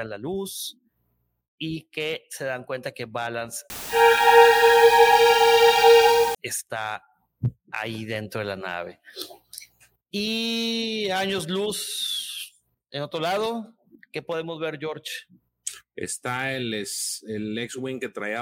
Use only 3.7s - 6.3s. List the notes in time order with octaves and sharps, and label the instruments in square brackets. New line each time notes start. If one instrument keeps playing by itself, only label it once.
[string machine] A#4 G5 G#5 A#5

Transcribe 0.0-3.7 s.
la luz y que se dan cuenta que Balance